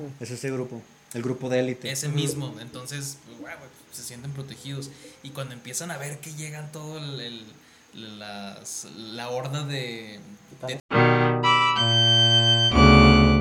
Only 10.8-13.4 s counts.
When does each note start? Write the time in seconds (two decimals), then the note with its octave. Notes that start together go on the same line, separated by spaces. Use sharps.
10.92 B2 D#3 G3
11.43 B5 D6 E6
11.76 A#2 G6
12.71 D2 C#3 B3 D6 F#6